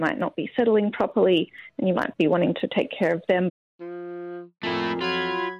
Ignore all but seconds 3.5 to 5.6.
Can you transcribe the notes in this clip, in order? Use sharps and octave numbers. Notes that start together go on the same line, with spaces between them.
F3
F2 A#2 A3 E4
F#3 F4 B5 G#6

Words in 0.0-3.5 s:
might not be settling properly and you might be wanting to take care of them,